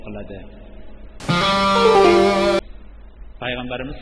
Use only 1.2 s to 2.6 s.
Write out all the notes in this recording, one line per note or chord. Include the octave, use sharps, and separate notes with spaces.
F3
G3
A#4
A4
G4
F4